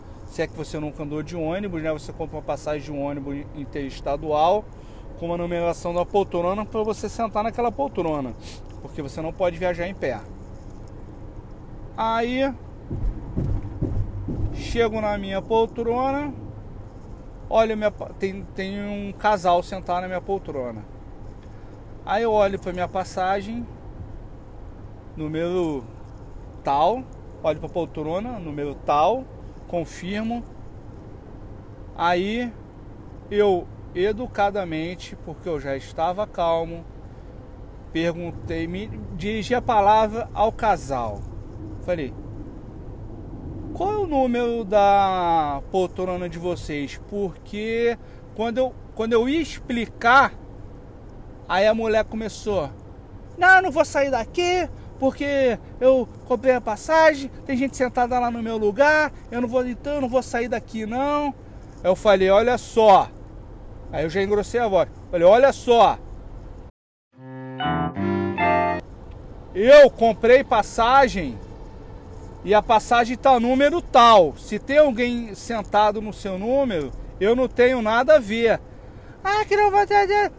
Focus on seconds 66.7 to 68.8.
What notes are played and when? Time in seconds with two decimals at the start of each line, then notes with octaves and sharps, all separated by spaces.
67.17 C3
67.60 E2 D3 F#5
67.96 G2 G3 F4
68.38 F2 D#4 G4 D#5 F5 A5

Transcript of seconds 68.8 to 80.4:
Eu comprei passagem e a passagem tá número tal. Se tem alguém sentado no seu número, eu não tenho nada a ver. Ah, que não vai ter.